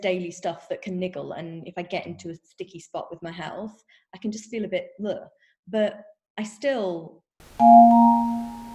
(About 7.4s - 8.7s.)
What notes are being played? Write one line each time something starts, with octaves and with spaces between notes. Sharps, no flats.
A#3 F5 G#5
A#5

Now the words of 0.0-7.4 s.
daily stuff that can niggle, and if I get into a sticky spot with my health, I can just feel a bit. Ugh. But I still,